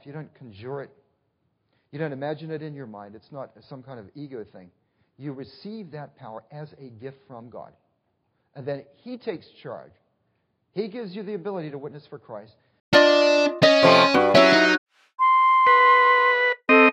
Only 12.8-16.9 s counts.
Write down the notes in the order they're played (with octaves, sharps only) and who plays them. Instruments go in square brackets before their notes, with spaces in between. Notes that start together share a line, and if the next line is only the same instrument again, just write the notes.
[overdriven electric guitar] D4 [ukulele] F4 D5 D#5
[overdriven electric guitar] C#4 [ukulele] D#5
[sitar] C3 F3 A3
[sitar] G2 [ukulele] F#4
[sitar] F#3 [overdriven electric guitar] C#4 [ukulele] E4 E5
[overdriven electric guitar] D#4
[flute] C6
[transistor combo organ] B4
[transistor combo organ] C4 D#5 [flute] A4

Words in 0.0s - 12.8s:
You don't conjure it. You don't imagine it in your mind. It's not some kind of ego thing. You receive that power as a gift from God. And then He takes charge. He gives you the ability to witness for Christ.